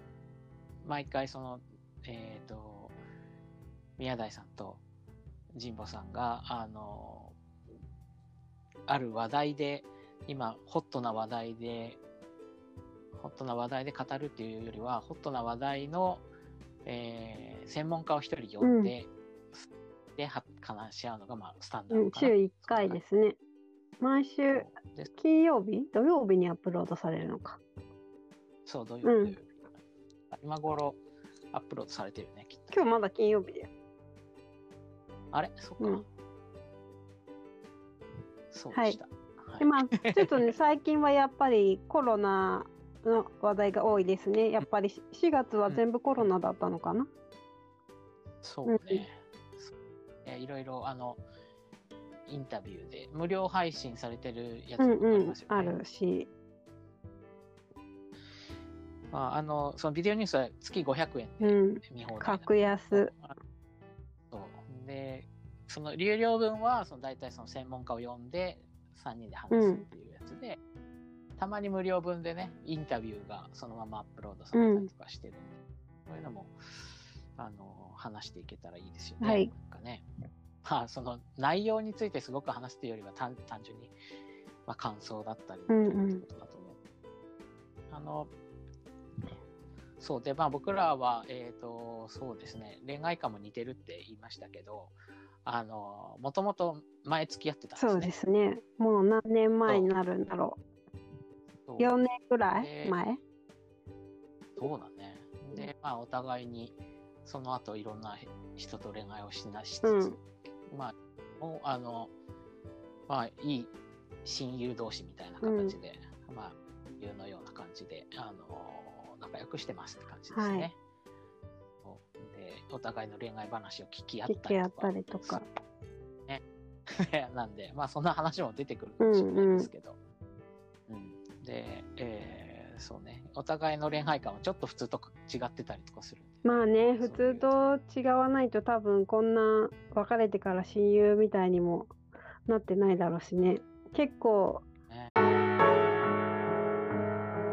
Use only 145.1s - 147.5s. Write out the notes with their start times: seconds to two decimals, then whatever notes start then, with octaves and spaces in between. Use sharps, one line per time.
145.16 G#2 F#4 A4
145.59 E3 G#3 A4 C#5
146.03 G#2
146.47 E3 G#3
146.90 G#2
147.34 E3 G#3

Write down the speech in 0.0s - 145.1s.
毎回その、えっ、と、宮台さんと神保さんが、あの、ある話題で、今、ホットな話題で、ホットな話題で語るっていうよりは、ホットな話題の、えー専門家を一人呼んで、で、は話し合うのが、まあ、スタンダーうん、ドかな。週1回ですね。毎週で金曜日？土曜日にアップロードされるのか。そう、土曜日、土曜日今頃アップロードされてるよね、きっと。今日まだ金曜日だよ。あれ？そっか。うんそうでした。はいでまあちょっとね 最近はやっぱりコロナの話題が多いですね。やっぱりし4月は全部コロナだったのかな？そうね。そういやいろいろ、あの、インタビューで、無料配信されてるやつうんもありうんますよね。あるし。まあ、あの、そのビデオニュースは月500円うん。で見放題なんで格安。あその有料分は、その大体その専門家を呼んで、3人で話すっていうやつで、たまに無料分でね、インタビューがそのままアップロードされたりとかしてるんで、そういうのも、あの、話していけたらいいですよね。はいなんかね。まあ、その内容についてすごく話すというよりは単単純に、まあ、感想だったりってことだと思う。あの、そうで、まあ僕らは、えっ、と、そうですね、恋愛観も似てるって言いましたけど、あの、もともと前付き合ってたんですね。そうですね。もう何年前になるんだろそうう。4年ぐらでい前？そうだね。で、まあお互いにその後いろんな人と恋愛をしなしつつ、まあもうあのまあいい親友同士みたいな形で、まあいうのような感じであの仲良くしてますって感じですね。そう。でお互いの恋愛話を聞き合っ聞たりとか。き合ったりとか。なんでまあそんな話も出てくるかもしれないですけど、うん。で、えーそうね。お互いの恋愛観はちょっと普通と違ってたりとかするまあね、普通と違わないと多分こんな別れてから親友みたいにもなってないだろうしね。結構ね。